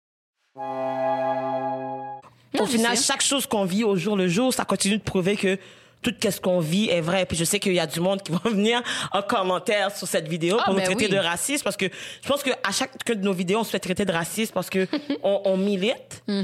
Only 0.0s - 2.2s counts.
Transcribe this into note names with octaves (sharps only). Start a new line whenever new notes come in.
C3 E5 G#5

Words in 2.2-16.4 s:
au final, sais. chaque chose qu'on vit au jour le jour, ça continue de prouver que tout ce qu'on vit est vrai. Puis je sais qu'il y a du monde qui va venir en commentaire sur cette vidéo Ah, pour nous ben traiter oui. de raciste parce que je pense que à chaque de nos vidéos, on se fait traiter de raciste parce que on, on milite,